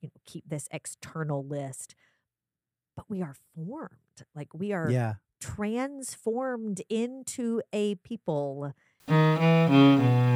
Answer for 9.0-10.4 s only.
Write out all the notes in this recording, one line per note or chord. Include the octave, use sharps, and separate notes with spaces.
D#3
E3
C#3
B2